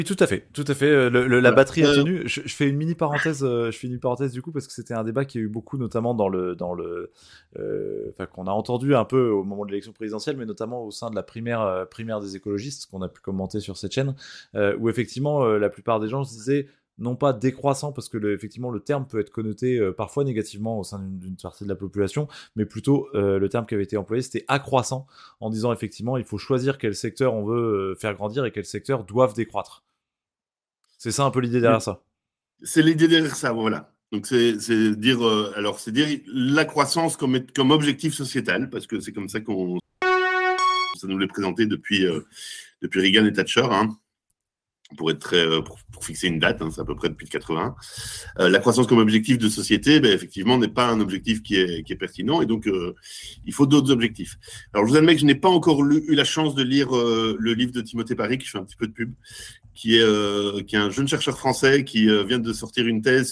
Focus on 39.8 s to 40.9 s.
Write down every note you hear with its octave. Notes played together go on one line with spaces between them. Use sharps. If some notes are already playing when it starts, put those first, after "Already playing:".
F#4
C#6